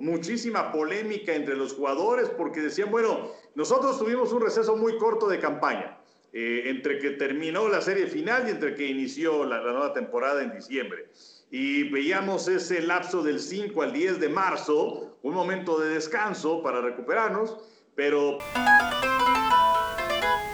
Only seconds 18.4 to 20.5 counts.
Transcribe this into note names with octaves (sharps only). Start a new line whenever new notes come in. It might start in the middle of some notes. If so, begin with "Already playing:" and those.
Already playing: D4
B3 F5
G#5
B3 F5
D5
C4 C5
B4
C4
A4
A3 B4
A3
F4 C5
D5
G#4 B4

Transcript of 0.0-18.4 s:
muchísima polémica entre los jugadores porque decían, bueno, nosotros tuvimos un receso muy corto de campaña, eh, entre que terminó la serie final y entre que inició la, la nueva temporada en diciembre. Y veíamos ese lapso del 5 al 10 de marzo, un momento de descanso para recuperarnos pero